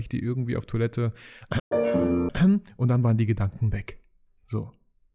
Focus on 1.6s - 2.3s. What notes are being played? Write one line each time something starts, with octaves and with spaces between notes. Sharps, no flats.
A#3 D5
F2